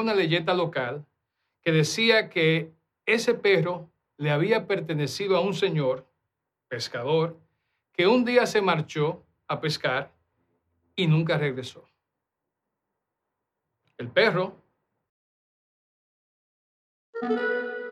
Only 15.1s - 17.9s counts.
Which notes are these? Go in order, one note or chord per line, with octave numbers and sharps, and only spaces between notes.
A#4
B3
A4
B4